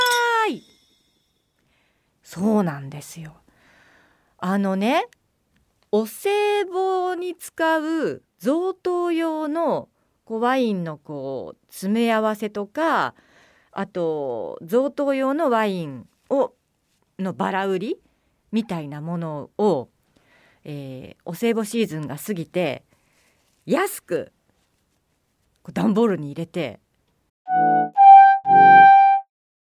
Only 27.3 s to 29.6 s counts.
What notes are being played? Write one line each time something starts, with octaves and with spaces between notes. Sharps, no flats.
E3 A3 D4 F#5
G5
E2 C#3 F#3 G5